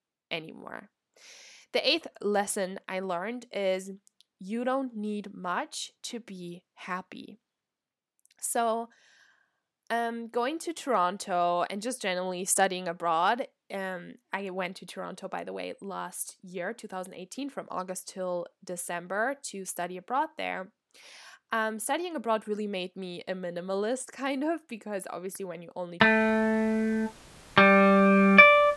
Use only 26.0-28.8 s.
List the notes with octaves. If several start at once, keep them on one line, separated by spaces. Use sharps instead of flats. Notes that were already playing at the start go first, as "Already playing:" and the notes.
A3
G3
D5